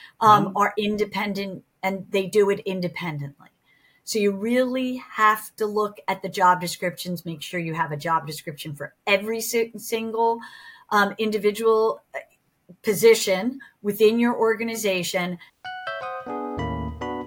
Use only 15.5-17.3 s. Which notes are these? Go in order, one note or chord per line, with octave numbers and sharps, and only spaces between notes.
F#5 F#6
C#5 E5 E6 G6
C5 F#5 D#6
B3 D4 G#4
D#2 A2 A3 A#3 C#4 B5
B3 D4 F#4 B5